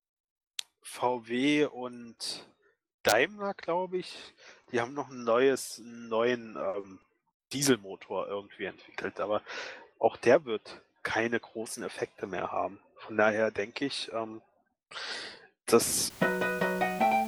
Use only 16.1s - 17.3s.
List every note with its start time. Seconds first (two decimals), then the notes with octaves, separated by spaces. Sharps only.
16.21 F#3 B4 D#5
16.41 B4 D#5
16.61 F#3 B4 D#5
16.81 D#5 F#5
17.00 A3 E5 G5
17.11 G5